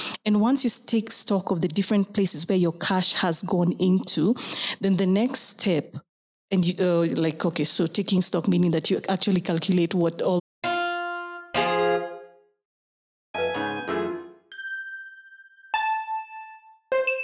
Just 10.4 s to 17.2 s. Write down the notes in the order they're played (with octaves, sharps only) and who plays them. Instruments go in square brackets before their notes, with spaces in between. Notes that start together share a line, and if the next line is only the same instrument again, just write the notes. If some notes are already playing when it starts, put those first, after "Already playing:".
[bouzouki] F4
F3 F4 G#4
[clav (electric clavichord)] F2 [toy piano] B4 A5 [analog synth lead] E5 [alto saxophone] G#5
[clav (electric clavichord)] G#2 C#3 B3 [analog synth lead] G6
[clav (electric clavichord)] F#2 E3 A3 [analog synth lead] F4 [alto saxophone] G#4
[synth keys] G6
A5
C5
E7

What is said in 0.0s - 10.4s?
And once you take stock of the different places where your cash has gone into, then the next step and you, uh, like, okay, so taking stock, meaning that you actually calculate what all